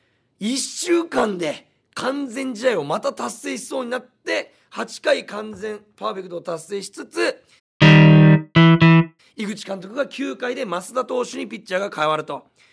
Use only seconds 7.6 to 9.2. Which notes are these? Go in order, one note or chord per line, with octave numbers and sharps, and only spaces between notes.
D#3 G3
E3
E3